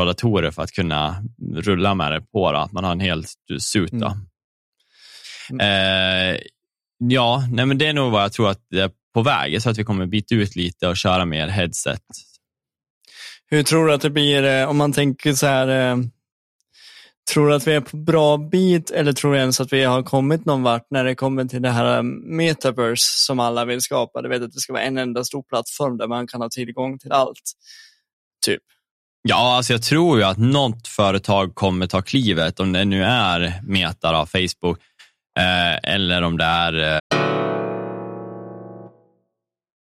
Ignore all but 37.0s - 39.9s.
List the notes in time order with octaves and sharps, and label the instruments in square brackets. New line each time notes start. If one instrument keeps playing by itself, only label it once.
[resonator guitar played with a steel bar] A#2 D3 E3 F#3 A3 B3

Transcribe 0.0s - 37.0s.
datorer för att kunna rulla med det på. Då. Att man har en hel suit. Då. Mm. Eh, ja, nej, men det är nog vad jag tror att det är på väg. Tror att vi kommer byta ut lite och köra mer headset. Hur tror du att det blir eh, om man tänker så här, tror du att vi är på bra bit eller tror du ens att vi har kommit någon vart när det kommer till det här eh, metaverse som alla vill skapa? Du vet att det ska vara en enda stor plattform där man kan ha tillgång till allt. Typ. Ja, alltså jag tror ju att något företag kommer ta klivet, om det nu är Meta, då, Facebook, eh, eller om det är...